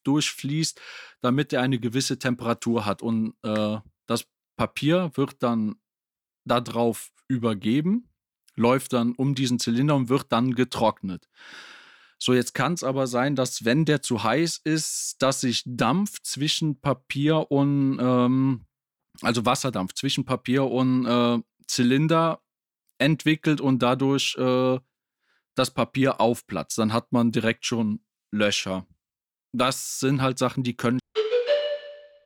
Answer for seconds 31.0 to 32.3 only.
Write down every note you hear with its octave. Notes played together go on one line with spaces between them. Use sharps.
A4
B4
D5